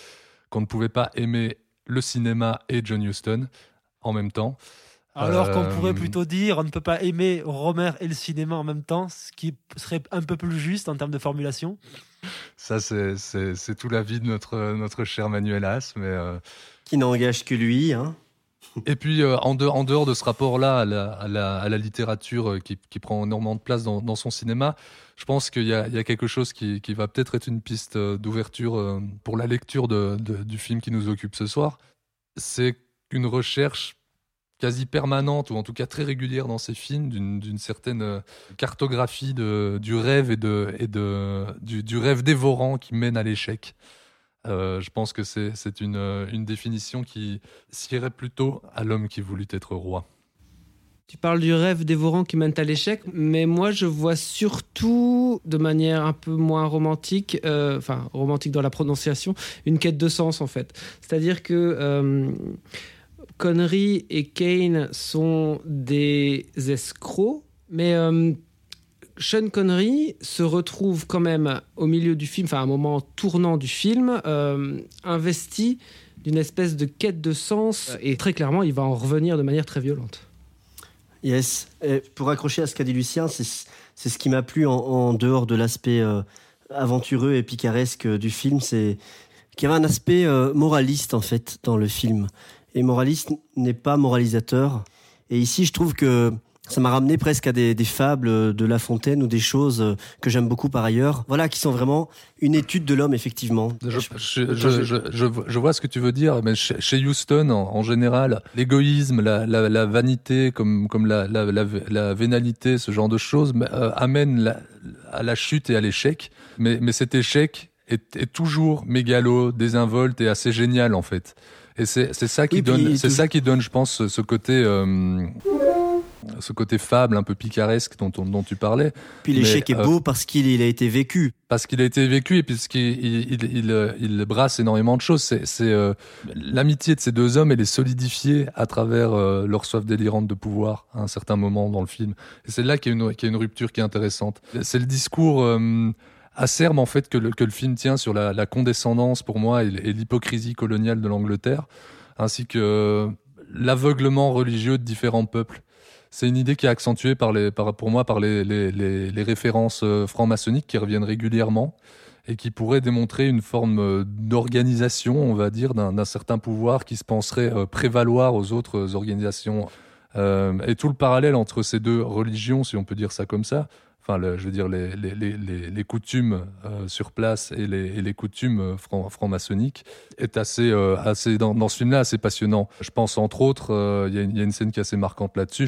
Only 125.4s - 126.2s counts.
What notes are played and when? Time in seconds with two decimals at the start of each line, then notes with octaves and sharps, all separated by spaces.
125.45 G4
125.52 D4
125.59 C#5
125.66 F4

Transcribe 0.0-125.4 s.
qu'on ne pouvait pas aimer le cinéma et John Huston en même temps. Alors qu'on pourrait euh, plutôt dire on ne peut pas aimer Romer et le cinéma en même temps, ce qui serait un peu plus juste en termes de formulation. Ça, c'est tout l'avis de notre, notre cher Manuel As, mais... Euh, qui n'engage que lui, hein et puis euh, en, dehors, en, dehors, de ce rapport-là à la, à, la, à la, littérature qui, qui, prend énormément de place dans, dans son cinéma, je pense qu'il y, y, a quelque chose qui, qui va peut-être être une piste d'ouverture pour la lecture de, de, du film qui nous occupe ce soir. C'est une recherche quasi permanente ou en tout cas très régulière dans ses films d'une certaine euh, cartographie de, du rêve et de et de du, du rêve dévorant qui mène à l'échec. Euh, je pense que c'est une, une définition qui sierait plutôt à l'homme qui voulut être roi. Tu parles du rêve dévorant qui mène à l'échec, mais moi je vois surtout, de manière un peu moins romantique, euh, enfin romantique dans la prononciation, une quête de sens en fait. C'est-à-dire que euh, Connery et Kane sont des escrocs, mais euh, Sean Connery se retrouve quand même au milieu du film, enfin à un moment tournant du film, euh, investi d'une espèce de quête de sens, et très clairement, il va en revenir de manière très violente. Yes. Et pour accrocher à ce qu'a dit Lucien, c'est ce qui m'a plu en, en, dehors de l'aspect euh, aventureux et picaresque du film, c'est qu'il y avait un aspect moraliste en fait dans le film. Et moraliste n'est pas moralisateur. Et ici, je trouve que ça m'a ramené presque à des, des, fables de La Fontaine ou des choses que j'aime beaucoup par ailleurs. Voilà, qui sont vraiment une étude de l'homme, effectivement. Je, je, je, je, vois ce que tu veux dire, mais chez Houston, en, en général, l'égoïsme, la, la, la, vanité, comme, comme la, la, la, vénalité, ce genre de choses, euh, amène à la chute et à l'échec. Mais, mais cet échec est, est toujours mégalo, désinvolte et assez génial, en fait. Et c'est ça qui donne, c'est ça qui donne, je pense, ce côté, euh,